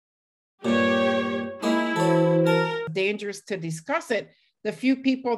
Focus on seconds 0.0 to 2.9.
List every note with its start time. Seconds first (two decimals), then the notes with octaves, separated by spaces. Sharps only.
0.65 G2 A#2 G4 C#5
1.63 G#3 A#3 D#4 E4
1.96 E3 F#4 A4 C5 C#5
2.47 A#4 A5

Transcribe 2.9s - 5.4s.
dangerous to discuss it. The few people